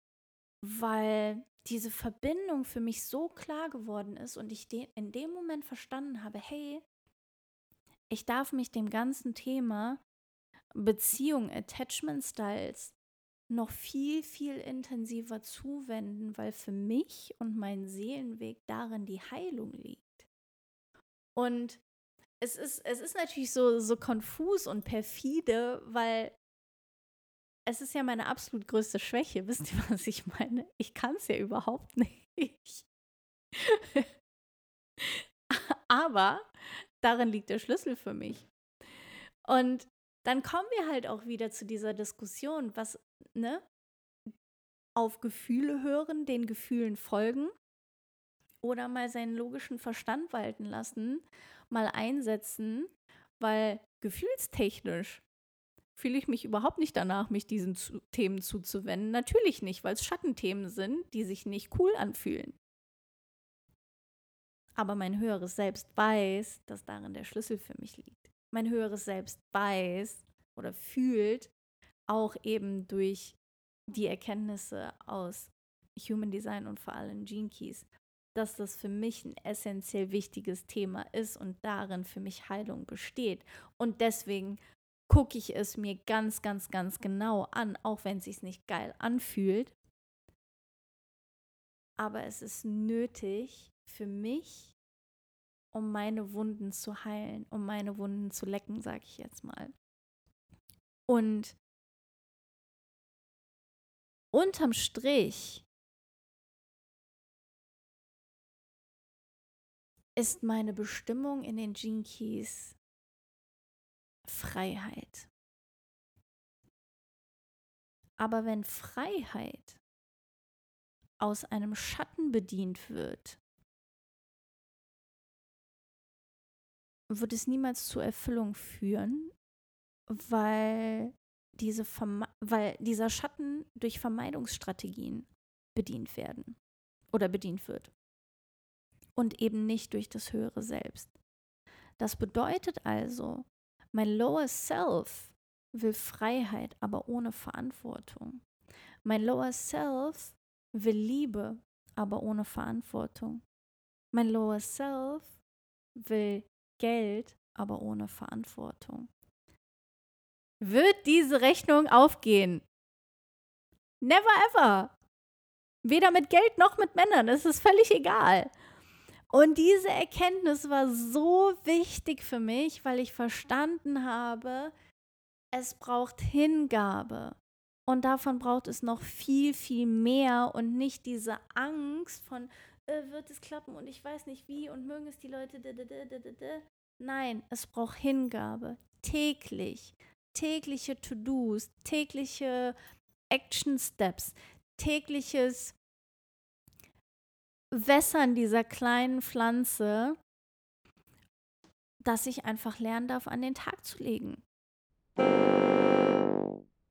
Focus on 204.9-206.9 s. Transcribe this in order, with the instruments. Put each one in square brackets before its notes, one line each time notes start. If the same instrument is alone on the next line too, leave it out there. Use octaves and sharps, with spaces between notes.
[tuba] G1 [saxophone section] F#3 A#3 C4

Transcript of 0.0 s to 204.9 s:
weil diese Verbindung für mich so klar geworden ist und ich in dem Moment verstanden habe, hey, ich darf mich dem ganzen Thema Beziehung, Attachment Styles noch viel, viel intensiver zuwenden, weil für mich und mein Seelenweg darin die Heilung liegt. Und es ist, es ist natürlich so, so konfus und perfide, weil es ist ja meine absolut größte Schwäche. Wisst ihr, was ich meine? Ich kann es ja überhaupt nicht. Aber darin liegt der Schlüssel für mich. Und dann kommen wir halt auch wieder zu dieser Diskussion, was, ne? Auf Gefühle hören, den Gefühlen folgen oder mal seinen logischen Verstand walten lassen, mal einsetzen, weil gefühlstechnisch fühle ich mich überhaupt nicht danach, mich diesen zu Themen zuzuwenden. Natürlich nicht, weil es Schattenthemen sind, die sich nicht cool anfühlen. Aber mein höheres Selbst weiß, dass darin der Schlüssel für mich liegt. Mein höheres Selbst weiß oder fühlt auch eben durch die Erkenntnisse aus Human Design und vor allem Gene Keys, dass das für mich ein essentiell wichtiges Thema ist und darin für mich Heilung besteht. Und deswegen gucke ich es mir ganz, ganz, ganz genau an, auch wenn es sich nicht geil anfühlt. Aber es ist nötig, für mich um meine Wunden zu heilen, um meine Wunden zu lecken, sage ich jetzt mal. Und unterm Strich ist meine Bestimmung in den Gene Freiheit. Aber wenn Freiheit aus einem Schatten bedient wird, wird es niemals zur Erfüllung führen, weil, diese weil dieser Schatten durch Vermeidungsstrategien bedient werden oder bedient wird und eben nicht durch das höhere Selbst. Das bedeutet also, mein Lower Self will Freiheit, aber ohne Verantwortung. Mein Lower Self will Liebe, aber ohne Verantwortung. Mein Lower Self will Geld, aber ohne Verantwortung. Wird diese Rechnung aufgehen? Never ever. Weder mit Geld noch mit Männern. Es ist völlig egal. Und diese Erkenntnis war so wichtig für mich, weil ich verstanden habe, es braucht Hingabe. Und davon braucht es noch viel, viel mehr und nicht diese Angst von, äh, wird es klappen und ich weiß nicht wie und mögen es die Leute. Nein, es braucht Hingabe. Täglich. Tägliche To-Dos, tägliche Action Steps, tägliches Wässern dieser kleinen Pflanze, dass ich einfach lernen darf, an den Tag zu legen,